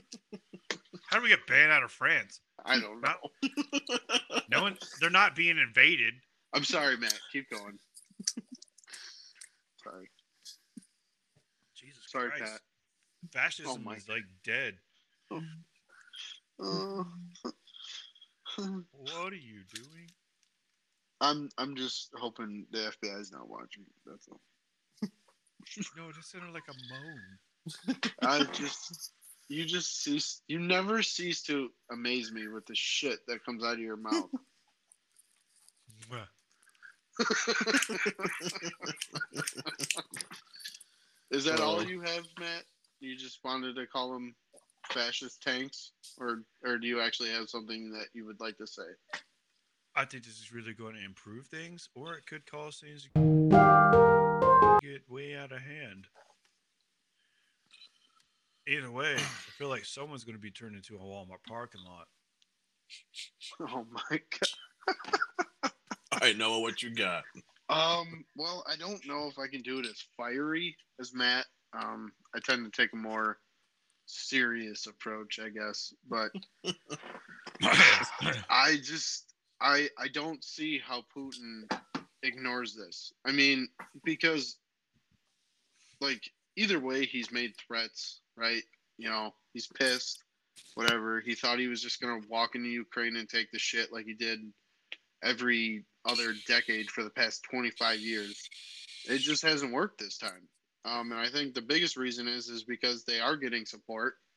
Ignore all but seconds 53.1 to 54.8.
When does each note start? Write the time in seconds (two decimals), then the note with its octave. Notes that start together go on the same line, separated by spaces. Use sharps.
53.16 D#3
53.51 G3 G4 F5
53.93 A#4
54.42 C5
54.62 G#4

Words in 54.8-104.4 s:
get way out of hand. Either way, I feel like someone's going to be turned into a Walmart parking lot. Oh my god. All right, Noah, what you got? Um. Well, I don't know if I can do it as fiery as Matt. Um. I tend to take a more serious approach, I guess. But I just I I don't see how Putin ignores this. I mean, because like either way he's made threats, right? You know, he's pissed, whatever. He thought he was just gonna walk into Ukraine and take the shit like he did every other decade for the past 25 years. It just hasn't worked this time. Um, and I think the biggest reason is is because they are getting support